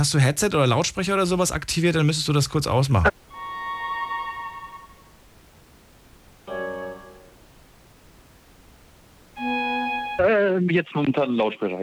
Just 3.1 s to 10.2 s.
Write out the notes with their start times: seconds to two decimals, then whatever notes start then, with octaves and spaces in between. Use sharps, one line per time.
3.32 A#5 C#6
6.48 F#2 G3 C#5
9.38 B3 G#5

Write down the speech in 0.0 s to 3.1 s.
Hast du Headset oder Lautsprecher oder sowas aktiviert? Dann müsstest du das kurz ausmachen.